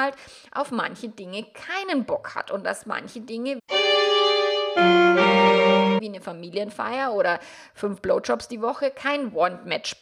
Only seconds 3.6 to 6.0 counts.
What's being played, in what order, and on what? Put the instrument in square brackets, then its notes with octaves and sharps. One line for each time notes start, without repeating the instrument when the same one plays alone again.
[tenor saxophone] G4 [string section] G#4 D5
[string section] F#3 [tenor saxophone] F4
[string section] G3 A#4 C#5 [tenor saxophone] G4